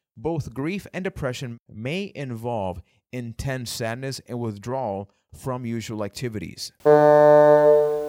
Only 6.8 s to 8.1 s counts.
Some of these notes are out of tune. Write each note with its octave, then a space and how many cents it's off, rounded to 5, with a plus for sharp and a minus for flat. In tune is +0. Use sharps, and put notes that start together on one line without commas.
D3 +25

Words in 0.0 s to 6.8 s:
Both grief and depression may involve intense sadness and withdrawal from usual activities.